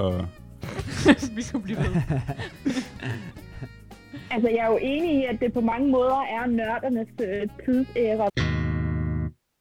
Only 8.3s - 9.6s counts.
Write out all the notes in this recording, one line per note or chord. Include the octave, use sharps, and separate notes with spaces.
D#2 G#2 B2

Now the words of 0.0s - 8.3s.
og... vi kan blive ved. Altså, jeg er jo enig i, at det på mange måder er nørdernes øh, tidsæra,